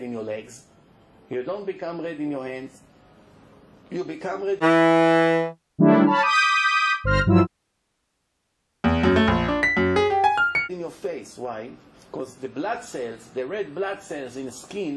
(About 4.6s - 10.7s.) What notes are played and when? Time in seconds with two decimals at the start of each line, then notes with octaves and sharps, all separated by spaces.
4.62 E3
5.78 D#3 F#3 G3 A3 D4 E4
6.06 C#5 A5 B5 F6
6.23 D6 D#6 G6 B6 D#7
7.04 G1 C5 F6 A#6
7.26 G2 F3 F#3 E4 F4 E6
8.84 E2
9.03 F#2
9.16 A3
9.28 A#1
9.48 D4
9.63 B6
9.77 F#2
9.96 G#4
10.10 G4
10.24 G#5
10.37 F6
10.55 C#7